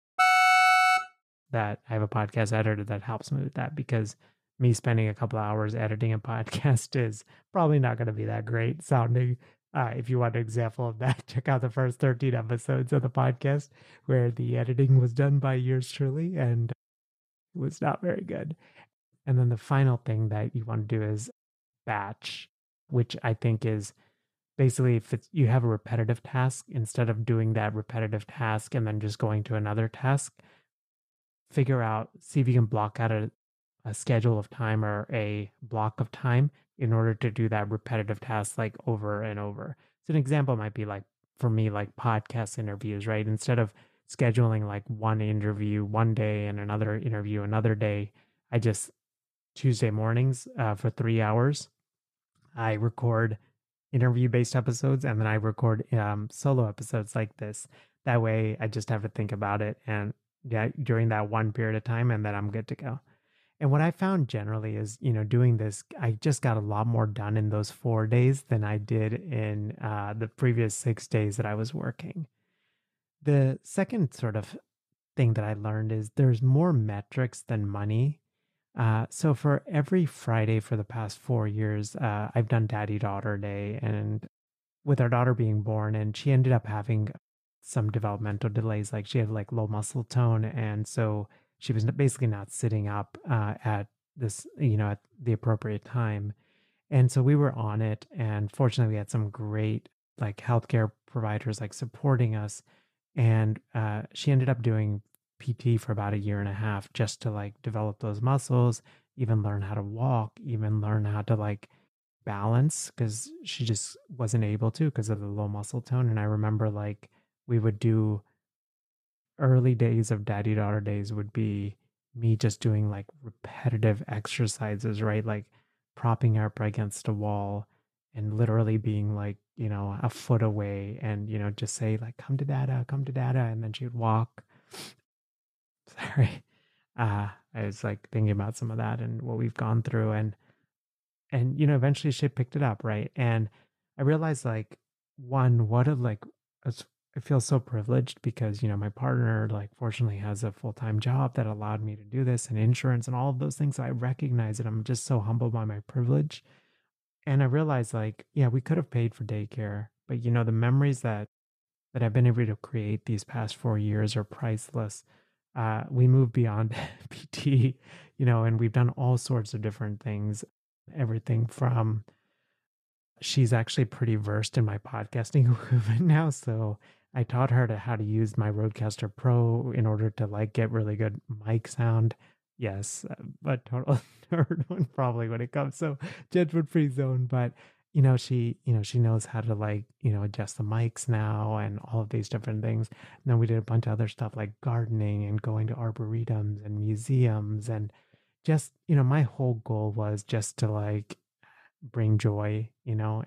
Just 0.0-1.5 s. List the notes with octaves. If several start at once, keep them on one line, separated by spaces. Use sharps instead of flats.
F#5 E6